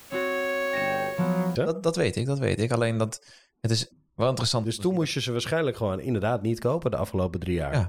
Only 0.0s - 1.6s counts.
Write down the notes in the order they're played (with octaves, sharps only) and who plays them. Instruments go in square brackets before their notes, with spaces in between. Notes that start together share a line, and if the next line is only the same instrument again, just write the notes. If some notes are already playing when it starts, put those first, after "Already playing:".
[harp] C4 F#4 [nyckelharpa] C#5
[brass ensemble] G1 G5 [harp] A#6 C#7 E7
[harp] F3 B3 [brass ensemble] F#3